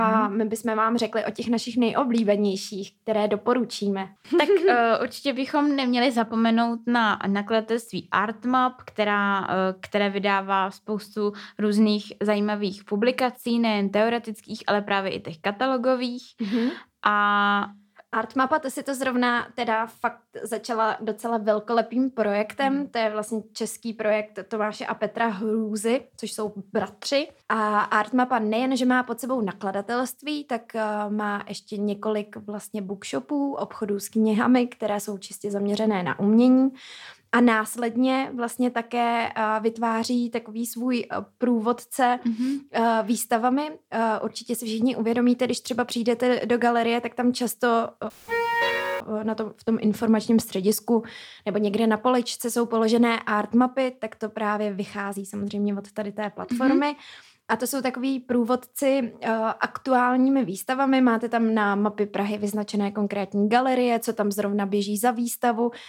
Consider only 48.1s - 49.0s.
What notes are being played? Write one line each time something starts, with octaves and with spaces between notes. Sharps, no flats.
A#4
B2 B4 C#5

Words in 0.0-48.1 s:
a mhm. my bychom vám řekli o těch našich nejoblíbenějších, které doporučíme. Tak uh, určitě bychom neměli zapomenout na nakladatelství Artmap, která, uh, které vydává spoustu různých zajímavých publikací, nejen teoretických, ale právě i těch katalogových. Mm-hmm. A Artmapa, to si to zrovna teda fakt začala docela velkolepým projektem. Mm. To je vlastně český projekt Tomáše a Petra Hrůzy, což jsou bratři. A Artmapa nejen, že má pod sebou nakladatelství, tak uh, má ještě několik vlastně bookshopů, obchodů s knihami, které jsou čistě zaměřené na umění. A následně vlastně také vytváří takový svůj průvodce mm-hmm. výstavami. Určitě si všichni uvědomíte, když třeba přijdete do galerie, tak tam často